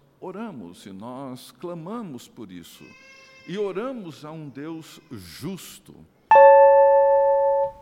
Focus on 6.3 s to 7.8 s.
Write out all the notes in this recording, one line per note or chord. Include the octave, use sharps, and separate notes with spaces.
C#5 A5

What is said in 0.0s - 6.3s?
oramos e nós clamamos por isso. E oramos a um Deus justo.